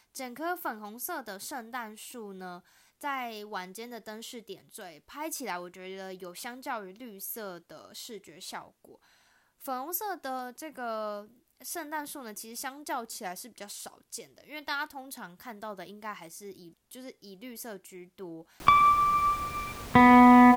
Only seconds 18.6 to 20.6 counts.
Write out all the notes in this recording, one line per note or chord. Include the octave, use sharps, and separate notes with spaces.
D6
B3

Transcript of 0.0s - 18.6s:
整棵粉红色的圣诞树呢，在晚间的灯饰点缀，拍起来我觉得有相较于绿色的视觉效果，粉红色的这个。圣诞树呢，其实相较起来是比较少见的，因为大家通常看到的应该还是以就是以绿色居多。